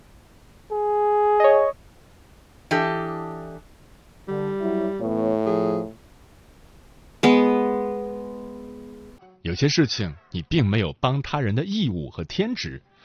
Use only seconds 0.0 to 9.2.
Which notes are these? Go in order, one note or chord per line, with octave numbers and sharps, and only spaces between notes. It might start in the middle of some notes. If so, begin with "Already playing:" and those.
G#4
C#5 D#5
E3 D4 G4 A4 D#5
D3 G3
F#3 E4
A2 E3 B3 C#5
F3 G#4
G#3 B3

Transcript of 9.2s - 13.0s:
有些事情你并没有帮他人的义务和天职。